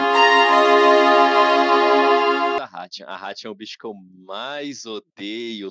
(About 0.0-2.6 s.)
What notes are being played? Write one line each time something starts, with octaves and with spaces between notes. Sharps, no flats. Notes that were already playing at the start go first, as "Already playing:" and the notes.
Already playing: C#4 F4 G#4
A#5
D#5
D#5
D#5
F5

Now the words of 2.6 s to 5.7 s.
a Hatia. A Hatia é o bicho que eu mais odeio